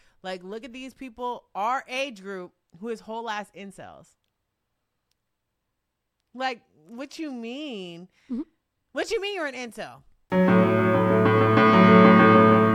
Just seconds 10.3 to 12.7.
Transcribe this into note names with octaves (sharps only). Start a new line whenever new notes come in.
F#3
A2
F#3
F#3
A2
A3
A2
A2
A2
F#3
A3
A2
A2
A2
A2